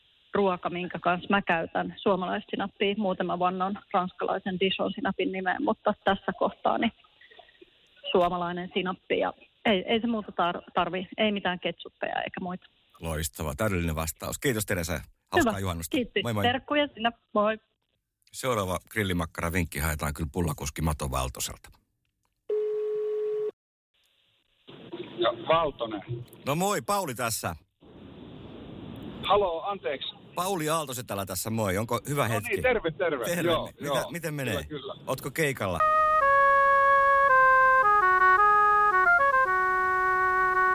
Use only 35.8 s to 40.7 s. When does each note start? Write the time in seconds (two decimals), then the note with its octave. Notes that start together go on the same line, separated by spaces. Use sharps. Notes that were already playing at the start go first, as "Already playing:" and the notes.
Already playing: D#5
36.22 C#5
37.29 C5
37.84 G#4
38.02 F#4
38.20 F#4
38.38 G#4
38.92 F#4
39.06 F5
39.19 C#5
39.33 C5
39.47 F#4
40.55 F#4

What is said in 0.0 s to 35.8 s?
ruoka, minkä kanssa mä käytän suomalaista sinappia. Muuten mä vannon ranskalaisen Dijon sinapin nimeen, mutta tässä kohtaa niin suomalainen sinappi ja ei, ei se muuta tar- tarvi, ei mitään ketsuppeja eikä muita. Loistava, täydellinen vastaus. Kiitos Teresa. Hauskaa Hyvä, juhannusta. kiitti. Moi moi. Terkkuja sinne, moi. Seuraava grillimakkara vinkki haetaan kyllä pullakoski Mato Valtoselta. Ja Valtonen. No moi, Pauli tässä. Haloo, anteeksi. Pauli Aaltosen täällä tässä, moi. Onko hyvä No hetki? niin, terve, terve. Terve. Joo, Mitä, joo. Miten menee? Kyllä, kyllä. Ootko keikalla?